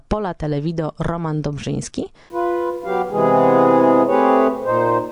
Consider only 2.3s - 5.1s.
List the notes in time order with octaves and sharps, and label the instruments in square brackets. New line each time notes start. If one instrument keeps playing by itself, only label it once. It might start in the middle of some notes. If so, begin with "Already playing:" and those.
[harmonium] F4 B4
F#3 B3 G4 F5
C3 E3 G#3 B3 G#4
A3 C4 G4 G#4 B4 C#5
A#2 D#4 C5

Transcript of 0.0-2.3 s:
Pola Televido Roman Dobrzyński,